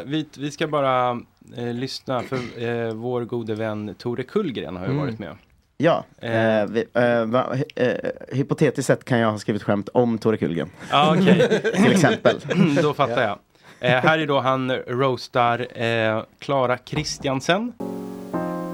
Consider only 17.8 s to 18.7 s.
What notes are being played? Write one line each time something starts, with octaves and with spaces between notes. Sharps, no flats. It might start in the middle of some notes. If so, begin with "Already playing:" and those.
Already playing: A#2 F#3 C#4 G#4 C5
F3 C4 D#4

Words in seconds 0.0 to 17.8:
vi, vi ska bara eh, lyssna för eh, vår gode vän Tore Kullgren har ju Mm. varit med. Ja, eh, vi, eh, va, eh, hypotetiskt sett kan jag ha skrivit skämt om Tore Kullgren. Ja, okej. Till exempel. Då fattar jag. Eh, här är då han roastar eh, Klara Kristiansen.